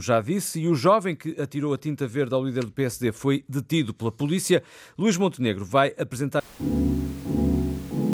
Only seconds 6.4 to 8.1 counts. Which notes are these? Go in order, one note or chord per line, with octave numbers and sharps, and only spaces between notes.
D2 C#3 F#3 B3
D2 C#3 F#3 B3
D3 F3 G#3 B3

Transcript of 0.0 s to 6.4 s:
já disse, e o jovem que atirou a tinta verde ao líder do PSD foi detido pela polícia. Luís Montenegro vai apresentar